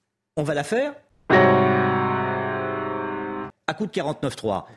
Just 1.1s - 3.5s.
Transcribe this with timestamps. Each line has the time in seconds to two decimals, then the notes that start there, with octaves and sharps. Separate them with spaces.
1.30 G#2 C3 G3 F#4 C#5 A#6